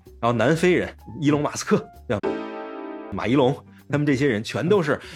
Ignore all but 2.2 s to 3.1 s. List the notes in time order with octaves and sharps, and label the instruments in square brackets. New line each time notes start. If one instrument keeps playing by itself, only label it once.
[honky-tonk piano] A3 C#4 D#4 E4 G4 A4